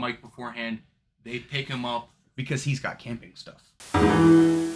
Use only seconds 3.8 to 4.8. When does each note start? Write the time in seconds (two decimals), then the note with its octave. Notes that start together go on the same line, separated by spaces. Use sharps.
3.94 E2
4.02 G#2
4.09 E3